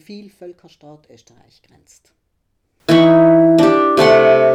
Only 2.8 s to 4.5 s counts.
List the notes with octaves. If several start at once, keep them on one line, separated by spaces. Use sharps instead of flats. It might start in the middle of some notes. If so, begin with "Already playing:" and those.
E3 D#4 E4 C#6
D4 G4
C3 A3 F#5 C6